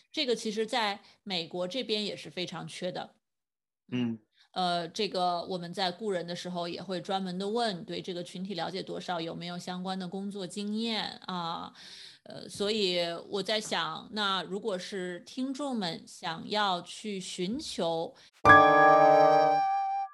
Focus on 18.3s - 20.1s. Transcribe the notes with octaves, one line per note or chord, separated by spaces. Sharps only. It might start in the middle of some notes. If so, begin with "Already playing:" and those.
D3 D#3 G5 D6 G#6